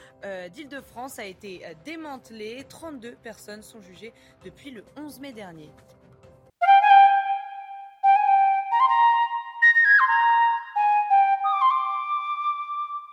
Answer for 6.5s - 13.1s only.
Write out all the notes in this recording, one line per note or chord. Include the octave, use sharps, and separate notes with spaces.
F5
G5
G#5
G5
G5
G#5
G5
A#5
C6
A#5
A#6
A#6
G#6
C6
A#5
G#5
G5
D#6
D6
C6
D6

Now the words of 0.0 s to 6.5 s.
euh, d'Île-de-France a été euh, démantelé. 32 personnes sont jugées depuis le 11 mai dernier.